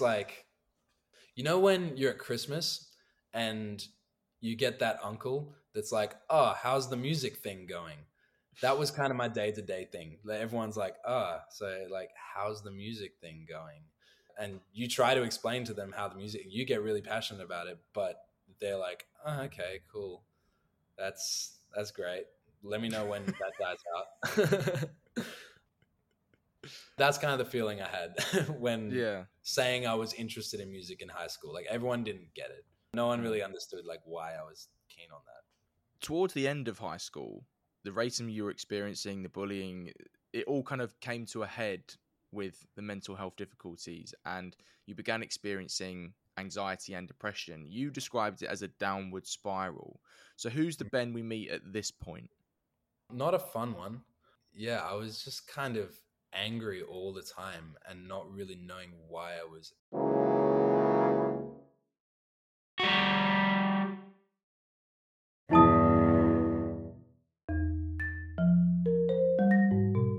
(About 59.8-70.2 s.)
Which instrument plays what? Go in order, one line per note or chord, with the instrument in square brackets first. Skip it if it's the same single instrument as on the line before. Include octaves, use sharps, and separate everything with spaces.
[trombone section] C#2 C#3 E3 F#3 A#3
[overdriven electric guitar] G3 F#4
[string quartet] E2 G2 B2 [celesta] E4 A5 D#6
[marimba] E2
A6
F3
A#4
C5
G3
A#6
G#2
B2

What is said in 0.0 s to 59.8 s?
like, you know, when you're at Christmas and you get that uncle that's like, oh, how's the music thing going? That was kind of my day to day thing. Everyone's like, oh, so like, how's the music thing going? and you try to explain to them how the music you get really passionate about it but they're like oh, okay cool. That's that's great. Let me know when that dies out. That's kind of the feeling i had when yeah. saying i was interested in music in high school. Like everyone didn't get it. No one really understood like why i was keen on that. Towards the end of high school the racism you were experiencing the bullying it all kind of came to a head with the mental health difficulties and you began experiencing anxiety and depression. You described it as a downward spiral. So, who's the Ben we meet at this point? Not a fun one. Yeah, I was just kind of angry all the time and not really knowing why I was